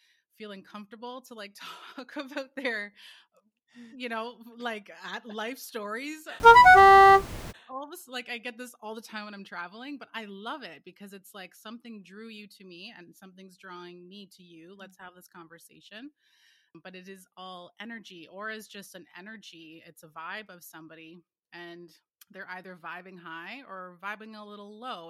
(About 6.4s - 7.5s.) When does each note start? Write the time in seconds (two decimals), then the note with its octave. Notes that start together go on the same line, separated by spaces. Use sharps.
6.45 A#4
6.55 B5
6.65 F#5
6.75 G4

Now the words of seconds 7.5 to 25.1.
All this, like I get this all the time when I'm traveling, but I love it because it's like something drew you to me and something's drawing me to you. Let's mm-hmm. have this conversation. But it is all energy, or is just an energy. It's a vibe of somebody. And they're either vibing high or vibing a little low.